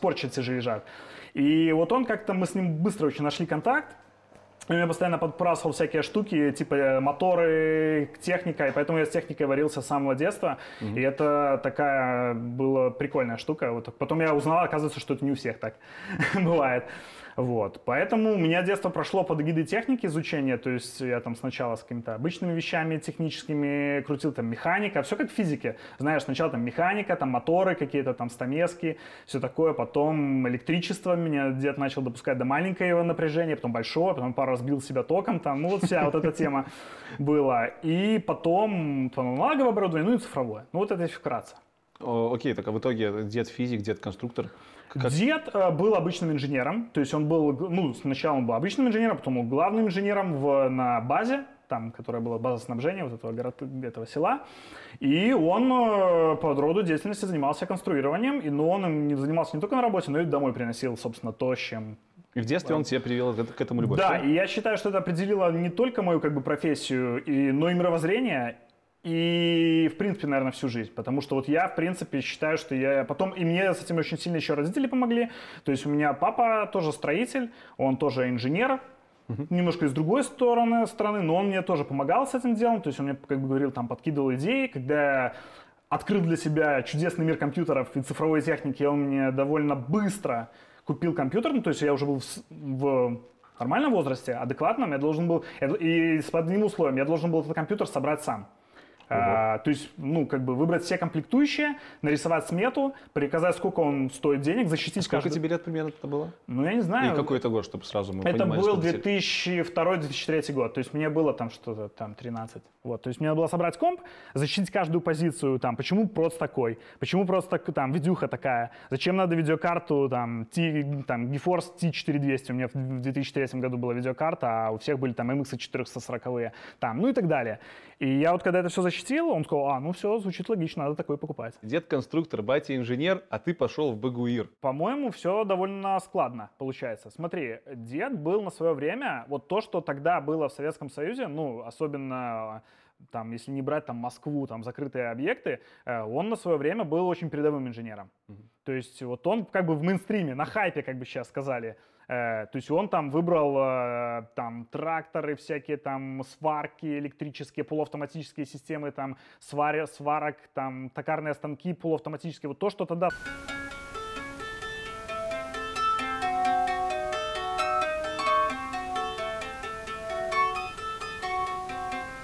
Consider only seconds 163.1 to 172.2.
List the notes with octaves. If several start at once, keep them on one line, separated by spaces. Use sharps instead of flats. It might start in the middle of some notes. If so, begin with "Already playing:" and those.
Already playing: F#6
C#4
C#4
C#4
A4
C#4
A4
A4
A3
A3
C4
A4
A4 E6
C4
F#4
C4
F#4
D#4
A4
F#4
D#4 E6
D#4
A4
C#6
D#4
C4
F#4
A4
A3
C4
A3
A3
F#4
A4 C#6
A4 D#6
A4 E6
A4 D#6
F#4 C#6
F#4
C4
C4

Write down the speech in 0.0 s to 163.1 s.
пор чертежи лежат. И вот он как-то, мы с ним быстро очень нашли контакт, он мне постоянно подбрасывал всякие штуки, типа э, моторы, техника, и поэтому я с техникой варился с самого детства. И это такая была прикольная штука. Вот. Потом я узнал, оказывается, что это не у всех так бывает. Вот. Поэтому у меня детство прошло под эгидой техники изучения, то есть я там сначала с какими-то обычными вещами техническими крутил, там механика, все как в физике. Знаешь, сначала там механика, там моторы какие-то, там стамески, все такое, потом электричество, меня дед начал допускать до маленького напряжения, потом большого, потом пару раз бил себя током, там, ну вот вся вот эта тема была. И потом, потом аналоговое оборудование, ну и цифровое. Ну вот это если вкратце. Окей, так а в итоге дед физик, дед конструктор. Как- Дед э, был обычным инженером, то есть он был, ну, сначала он был обычным инженером, потом он был главным инженером в, на базе, там, которая была база снабжения вот этого, город, этого села. И он э, по роду деятельности занимался конструированием, и, но он им не занимался не только на работе, но и домой приносил, собственно, то, с чем И в детстве он тебя привел к, к этому любовь. да, и я считаю, что это определило не только мою как бы профессию, и, но и мировоззрение, и, в принципе, наверное, всю жизнь. Потому что вот я, в принципе, считаю, что я потом... И мне с этим очень сильно еще родители помогли. То есть у меня папа тоже строитель, он тоже инженер, немножко из другой стороны страны, но он мне тоже помогал с этим делом. То есть он мне, как бы говорил, там, подкидывал идеи. Когда я открыл для себя чудесный мир компьютеров и цифровой техники, он мне довольно быстро купил компьютер. Ну, то есть я уже был в, в нормальном возрасте, адекватном. Я должен был... И с одним условием. Я должен был этот компьютер собрать сам. А, то есть, ну, как бы выбрать все комплектующие, нарисовать смету, приказать, сколько он стоит денег, защитить Сколько каждый- тебе лет примерно это было? Ну, я не знаю. И какой это год, чтобы сразу мы Это понимали, был сколько тебе- 2002-2003 год, то есть мне было там что-то там 13. Вот, то есть мне надо было собрать комп, защитить каждую позицию, там, почему проц такой, почему просто там видюха такая, зачем надо видеокарту, там, T, там GeForce T4200, у меня в в 2003 году была видеокарта, а у всех были там MX 440 там, ну и так далее. И я вот когда это все защитил, он сказал, а, ну все, звучит логично, надо такое покупать. Дед конструктор, батя инженер, а ты пошел в БГУИР. По-моему, все довольно складно получается. Смотри, дед был на свое время, вот то, что тогда было в Советском Союзе, ну, особенно там, если не брать там Москву, там закрытые объекты, э, он на свое время был очень передовым инженером. То есть вот он как бы в мейнстриме, на хайпе, как бы сейчас сказали. Э, То есть он там выбрал э, там тракторы, всякие там сварки электрические, полуавтоматические системы, там свари- сварок, там токарные станки полуавтоматические. Вот то, что тогда